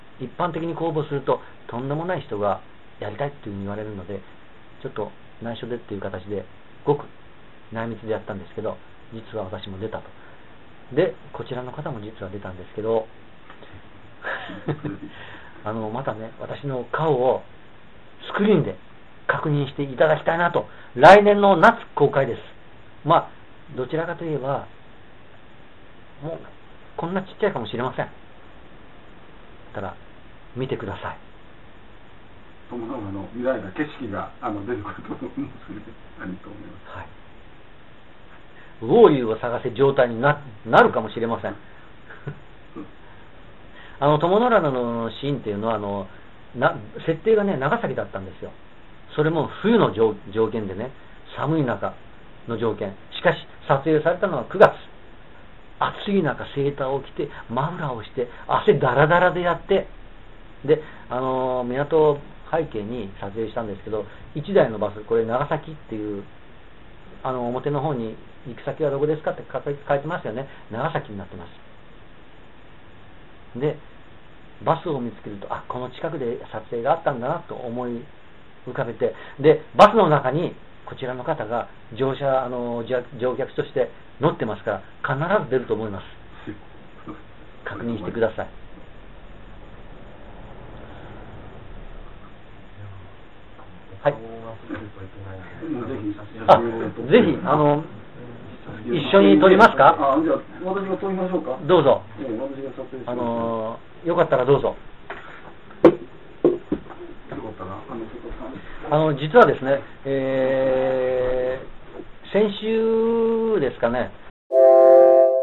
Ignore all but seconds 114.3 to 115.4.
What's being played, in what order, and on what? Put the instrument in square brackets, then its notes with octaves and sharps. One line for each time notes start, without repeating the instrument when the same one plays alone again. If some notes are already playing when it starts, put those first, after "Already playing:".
[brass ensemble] F4 G4 C5 [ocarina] E5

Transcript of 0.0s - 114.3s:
一般的に公募すると、とんでもない人がやりたいっていうふうに言われるので、ちょっと内緒でっていう形で、ごく内密でやったんですけど、実は私も出たと。で、こちらの方も実は出たんですけど、あの、またね、私の顔をスクリーンで確認していただきたいなと。来年の夏公開です。まあ、どちらかといえば、もう、こんなちっちゃいかもしれません。ただ、見てください。友のの未来が景色があの出てくると思うんですね。何と思います。はい。ウォーリーを探せ状態にななるかもしれません。あの、友の浦のシーンっていうのは、あの、な、設定がね、長崎だったんですよ。それも冬の条件でね、寒い中の条件。しかし、撮影されたのは9月。暑い中、セーターを着て、マフラーをして、汗だらだらでやって、で、あの、港背景に撮影したんですけど、1台のバス、これ長崎っていう、あの、表の方に、行く先はどこですかって書いてますよね。長崎になってます。で、バスを見つけると、あ、この近くで撮影があったんだなと思い浮かべて、で、バスの中にこちらの方が乗車、あの、乗客として乗ってますから、必ず出ると思います。確認してください。はい。あ、ぜひ、あの、一緒に撮りますか？あ、じゃあ、私が撮りましょうか。どうぞ。あのよかったらどうぞ。あの実はですね、えー、先週ですかね、